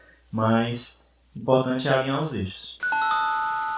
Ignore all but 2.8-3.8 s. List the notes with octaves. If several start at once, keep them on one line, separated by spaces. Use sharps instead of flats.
F#6
A5
E6
D#6